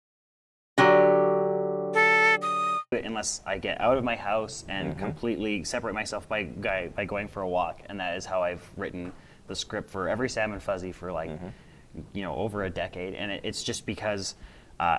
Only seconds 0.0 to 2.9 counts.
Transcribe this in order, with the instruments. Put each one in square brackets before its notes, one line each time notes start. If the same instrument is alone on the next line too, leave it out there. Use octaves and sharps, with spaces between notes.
[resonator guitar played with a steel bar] D3 F#3 G4
[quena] A4
D#6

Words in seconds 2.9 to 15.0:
it unless I get out of my house and mm-hmm. completely separate myself by guy by going for a walk. And that is how I've written the script for every Sam and Fuzzy for like mm-hmm. you know over a decade. And it, it's just because. Uh,